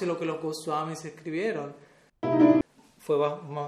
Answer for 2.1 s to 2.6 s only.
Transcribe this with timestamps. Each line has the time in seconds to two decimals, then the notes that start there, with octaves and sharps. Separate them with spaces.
2.23 C3 E4
2.32 D#4
2.40 D4 E4